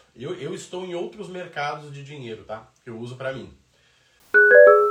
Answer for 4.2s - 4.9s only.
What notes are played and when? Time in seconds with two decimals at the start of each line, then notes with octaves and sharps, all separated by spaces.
4.34 G#4 F#6
4.51 B4 D5 G#6
4.67 G#4 E6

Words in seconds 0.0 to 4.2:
Eu, eu estou em outros mercados de dinheiro, tá? Que eu uso para mim.